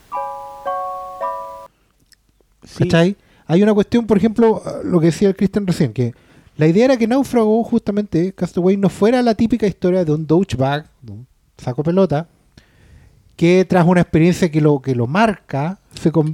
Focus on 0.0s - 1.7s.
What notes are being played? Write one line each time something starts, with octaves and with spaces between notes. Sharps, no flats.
C#5 G#5 B5 D6
C#5 F#5 C#6
C#5 E5 B5 D6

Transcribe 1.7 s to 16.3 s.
Sí. ¿Cachai? Hay una cuestión, por ejemplo, lo que decía el Christian recién, que la idea era que Náufrago, justamente, Castaway, no fuera la típica historia de un douchebag, de un saco pelota, que tras una experiencia que lo, que lo marca, se,